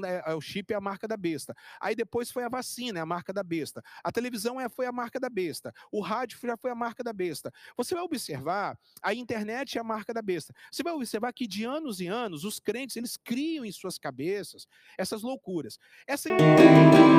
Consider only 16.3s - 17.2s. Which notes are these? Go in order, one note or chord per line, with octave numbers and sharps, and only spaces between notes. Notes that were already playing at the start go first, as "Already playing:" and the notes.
Already playing: A3 F#4
D#3
G3 C4 E4
D#3
G3 C4 E4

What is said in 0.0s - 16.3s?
é, é, o chip é a marca da besta. Aí depois foi a vacina, é a marca da besta. A televisão é, foi a marca da besta. O rádio já foi a marca da besta. Você vai observar, a internet é a marca da besta. Você vai observar que de anos e anos, os crentes, eles criam em suas cabeças essas loucuras. Essa